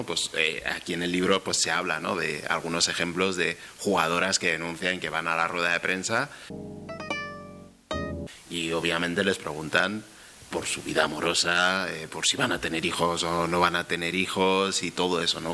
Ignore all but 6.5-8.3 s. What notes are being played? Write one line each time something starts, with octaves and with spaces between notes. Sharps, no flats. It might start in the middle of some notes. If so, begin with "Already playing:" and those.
Already playing: F#1 F#2 D#3 G#3
E5
D#5
D5
F1 E2 C#3 F3 G#3 D#5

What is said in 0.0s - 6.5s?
pues aquí en el libro pues, se habla ¿no? de algunos ejemplos de jugadoras que denuncian que van a la rueda de prensa